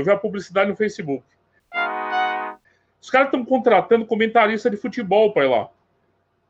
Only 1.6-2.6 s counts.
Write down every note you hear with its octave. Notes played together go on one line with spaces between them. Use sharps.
G#3 B3 D#4 F#4 F5
F#5